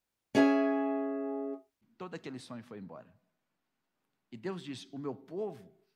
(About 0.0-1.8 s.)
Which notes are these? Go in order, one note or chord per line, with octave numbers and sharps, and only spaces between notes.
C#4 G#4 E5 G#5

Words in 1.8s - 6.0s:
todo aquele sonho foi embora. E Deus diz: O meu povo